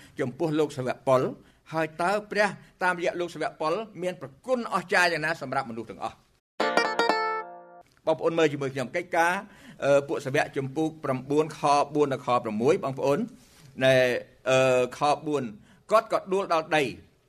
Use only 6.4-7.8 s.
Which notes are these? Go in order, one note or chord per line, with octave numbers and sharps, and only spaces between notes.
F3 A#3 D4 A4
A#4
A4
A#4
A4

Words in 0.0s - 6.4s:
ចំពោះលោកសាវកប៉ុលហើយតើព្រះតាមរយៈលោកសាវកប៉ុលមានប្រគុណអស្ចារ្យយ៉ាងណាសម្រាប់មនុស្សទាំងអស់